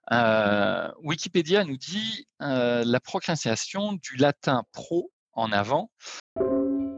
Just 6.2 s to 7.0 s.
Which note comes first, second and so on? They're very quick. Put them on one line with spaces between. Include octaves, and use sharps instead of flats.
E5 C5 G4 C#4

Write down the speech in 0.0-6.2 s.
Euh, Wikipédia nous dit euh, la procrastination du latin pro en avant.